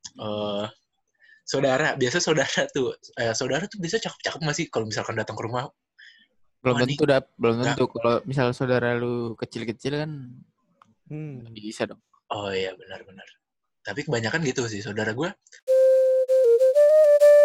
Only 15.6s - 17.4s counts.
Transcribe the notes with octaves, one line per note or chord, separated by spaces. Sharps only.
C5
C5
A#4
C5
D5
D#5
D5
D5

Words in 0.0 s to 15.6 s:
eh saudara, biasa saudara tuh eh, saudara tuh bisa cakep-cakep masih kalau misalkan datang ke rumah. belum Wah, tentu dah belum Nggak. tentu kalau misal saudara lu kecil-kecil kan Hmm. bisa dong Oh iya benar-benar. Tapi kebanyakan gitu sih saudara gue